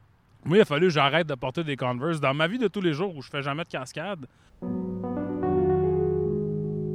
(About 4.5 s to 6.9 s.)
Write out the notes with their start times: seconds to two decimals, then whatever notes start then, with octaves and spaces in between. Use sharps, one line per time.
4.62 G#2 F#3 B3
5.03 B3
5.17 D4
5.29 F#4
5.43 F2 D#3 F#3 F#4
5.57 F4
5.70 F#4
5.84 G#4
6.24 G#2 D#3 G#3
6.64 F#4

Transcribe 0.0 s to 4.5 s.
Moi, il a fallu que j'arrête de porter des Converse. Dans ma vie de tous les jours où je fais jamais de cascade,